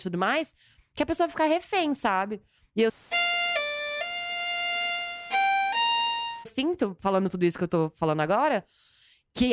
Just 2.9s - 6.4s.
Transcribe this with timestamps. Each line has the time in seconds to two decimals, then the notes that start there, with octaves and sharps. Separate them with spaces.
3.12 F5
3.56 D5
4.00 F5
5.31 G5
5.75 A#5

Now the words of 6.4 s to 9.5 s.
sinto, falando tudo isso que eu tô falando agora, que